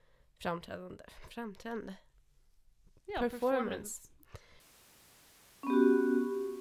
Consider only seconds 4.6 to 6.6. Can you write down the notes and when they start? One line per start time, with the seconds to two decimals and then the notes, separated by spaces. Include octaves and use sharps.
5.63 C#4
5.67 B3
5.70 G4
5.73 F#4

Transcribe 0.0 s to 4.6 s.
framträdande. Framträdande? Ja, Performance.